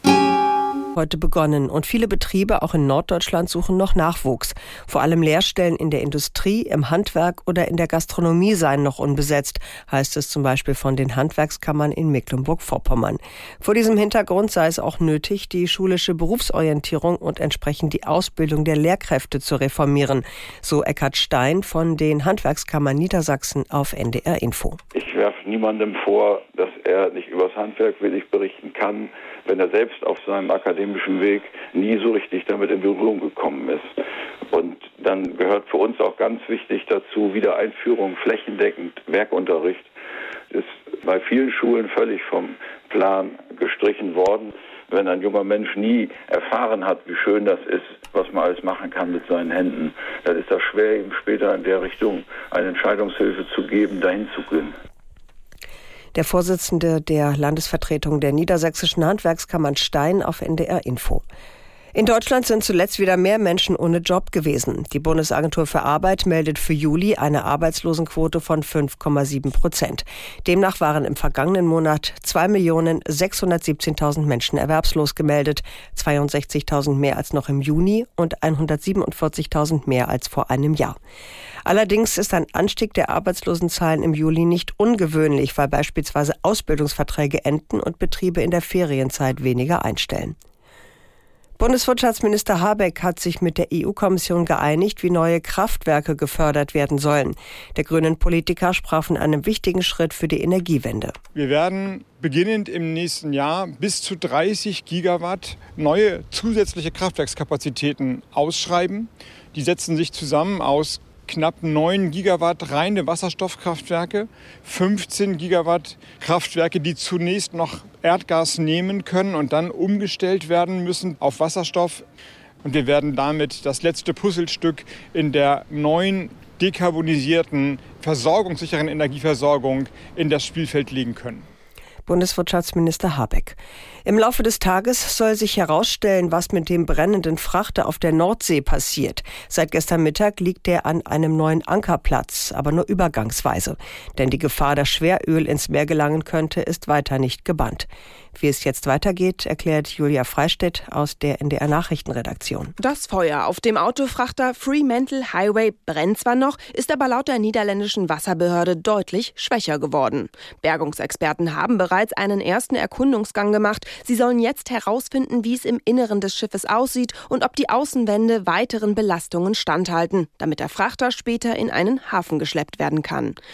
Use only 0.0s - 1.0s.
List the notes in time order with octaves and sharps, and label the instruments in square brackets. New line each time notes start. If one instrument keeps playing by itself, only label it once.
[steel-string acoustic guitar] C#4 G4 G#5